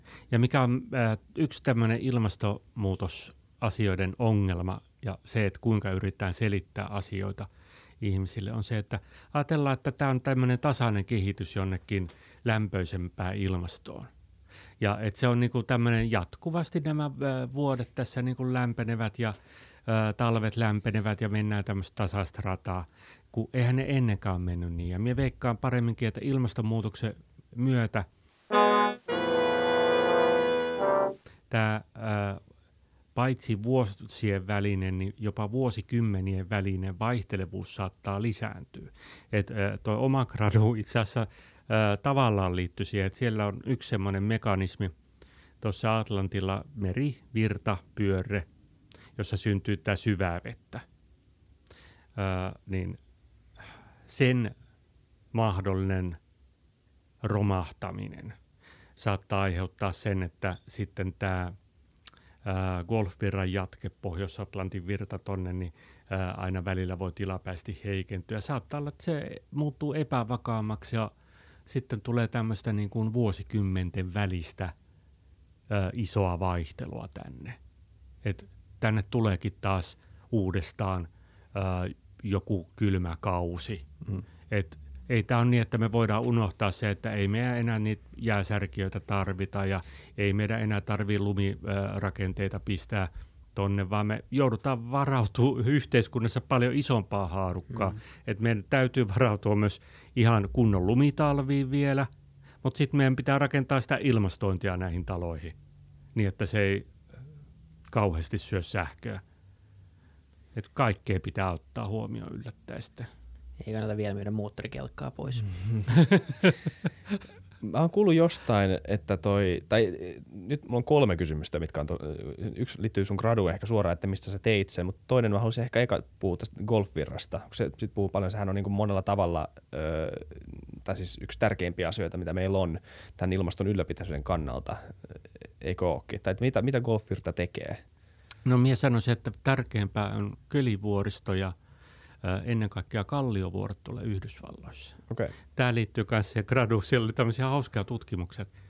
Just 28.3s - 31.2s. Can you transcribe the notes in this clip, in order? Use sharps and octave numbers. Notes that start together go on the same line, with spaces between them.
B2 F#3 G#3 B3
E2 A2 F3 A3 B4
D2 C3 G3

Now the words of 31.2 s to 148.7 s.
tämä paitsi vuosien välinen, niin jopa vuosikymmenien välinen vaihtelevuus saattaa lisääntyä. Että tuo oma gradu itse asiassa ää, tavallaan liittyy siihen, että siellä on yksi semmoinen mekanismi– tuossa Atlantilla meri, virta, pyörre, jossa syntyy tämä syvää vettä. Ää, niin sen mahdollinen romahtaminen saattaa aiheuttaa sen, että sitten tämä Golfvirran jatke Pohjois-Atlantin virta tonne, niin ää, aina välillä voi tilapäisesti heikentyä. Saattaa olla, että se muuttuu epävakaammaksi ja sitten tulee tämmöistä niin kuin vuosikymmenten välistä– ö, isoa vaihtelua tänne. Et tänne tuleekin taas uudestaan joku kylmä kausi. Mm. Et ei tämä ole niin, että me voidaan unohtaa se, että ei meidän enää niitä jääsärkiöitä tarvita ja ei meidän enää tarvitse lumirakenteita pistää tonne, vaan me joudutaan varautua yhteiskunnassa paljon isompaa haarukkaa. Mm. Et meidän täytyy varautua myös ihan kunnon lumitalviin vielä– mutta sitten meidän pitää rakentaa sitä ilmastointia näihin taloihin niin, että se ei kauheasti syö sähköä. Että kaikkea pitää ottaa huomioon yllättäen Ei kannata vielä myydä moottorikelkkaa pois. Mä oon kuullut jostain, että toi, tai nyt mulla on kolme kysymystä, mitkä on, to, yksi liittyy sun graduun ehkä suoraan, että mistä sä teit sen, mutta toinen mä haluaisin ehkä eka puhua tästä golfvirrasta. Se sit puhuu paljon, sehän on niin kuin monella tavalla, ö, tai siis yksi tärkeimpiä asioita, mitä meillä on tämän ilmaston ylläpitämisen kannalta, eikö ookin? Tai mitä, mitä golfvirta tekee? No minä sanoisin, että tärkeämpää on kölivuoristo ja– ennen kaikkea kalliovuoret tulee Yhdysvalloissa. Okay. Tämä liittyy myös siihen graduun. Siellä oli tämmöisiä hauskaa tutkimuksia.